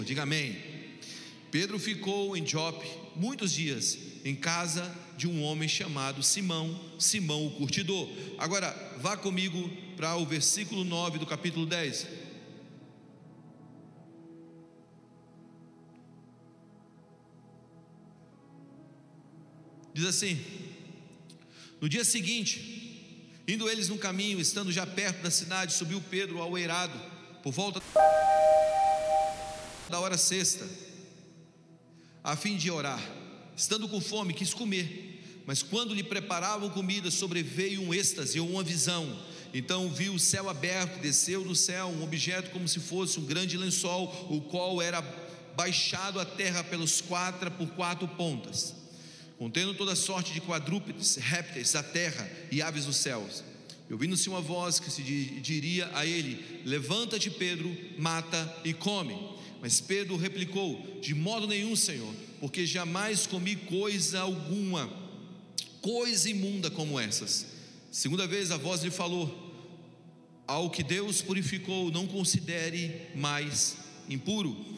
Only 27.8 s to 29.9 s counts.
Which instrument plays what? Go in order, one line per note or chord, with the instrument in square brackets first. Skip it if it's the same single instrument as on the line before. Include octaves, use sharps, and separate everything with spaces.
[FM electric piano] D#5 G5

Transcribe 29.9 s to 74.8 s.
da hora sexta, a fim de orar. Estando com fome, quis comer, mas quando lhe preparavam comida, sobreveio um êxtase ou uma visão. Então viu o céu aberto, desceu do céu um objeto como se fosse um grande lençol, o qual era baixado à terra pelos quatro por quatro pontas, contendo toda sorte de quadrúpedes, répteis da terra e aves dos céus. E ouvindo-se uma voz que se di- diria a ele: Levanta-te, Pedro, mata e come. Mas Pedro replicou: De modo nenhum, Senhor, porque jamais comi coisa alguma, coisa imunda como essas. Segunda vez a voz lhe falou: Ao que Deus purificou, não considere mais impuro.